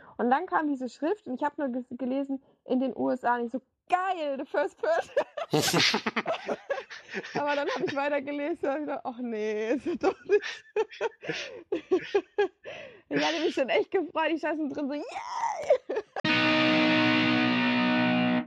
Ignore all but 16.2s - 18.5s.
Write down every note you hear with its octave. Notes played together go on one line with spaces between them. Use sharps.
B3 D#4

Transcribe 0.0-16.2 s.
Und dann kam diese Schrift und ich habe nur gelesen in den USA und ich so, geil, the first person. Aber dann habe ich weitergelesen und gedacht, ach nee, ist doch nicht. ich hatte mich schon echt gefreut, ich saß drin so, yay!